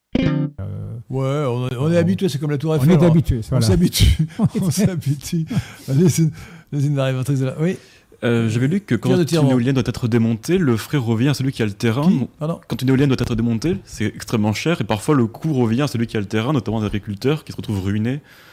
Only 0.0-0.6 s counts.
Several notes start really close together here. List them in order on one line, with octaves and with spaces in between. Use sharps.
A#3 C4 F3 D3